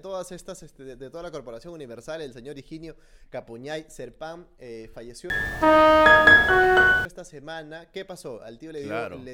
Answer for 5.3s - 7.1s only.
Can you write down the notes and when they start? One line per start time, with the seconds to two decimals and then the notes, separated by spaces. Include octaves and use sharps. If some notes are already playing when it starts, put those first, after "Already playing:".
Already playing: G#6 A6
5.63 D#4
6.06 G#6
6.27 G#6
6.48 F#4 F#6
6.77 F#6